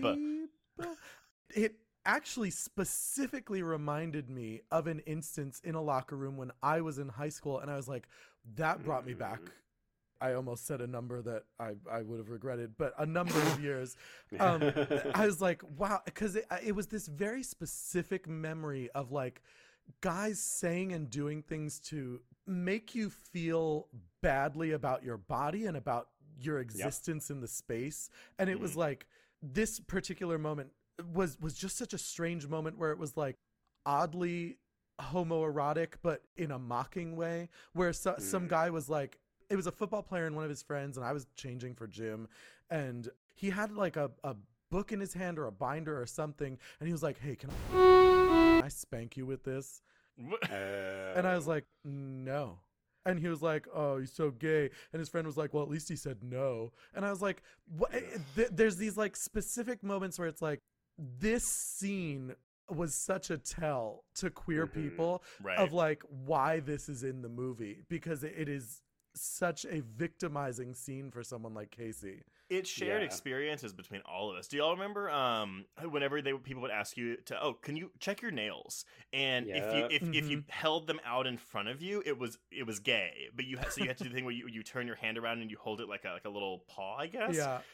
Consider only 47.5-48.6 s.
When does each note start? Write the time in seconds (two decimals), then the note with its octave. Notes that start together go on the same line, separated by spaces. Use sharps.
47.73 F#4
48.30 E4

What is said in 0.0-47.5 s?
But Gabe? It actually specifically reminded me of an instance in a locker room when I was in high school, and I was like, that brought me back. I almost said a number that I, I would have regretted, but a number of years. Um, I was like, wow, because it, it was this very specific memory of like guys saying and doing things to make you feel badly about your body and about your existence in the space. And it was like this particular moment was was just such a strange moment where it was like oddly homoerotic but in a mocking way where so, mm. some guy was like it was a football player and one of his friends and I was changing for gym and he had like a, a book in his hand or a binder or something and he was like hey can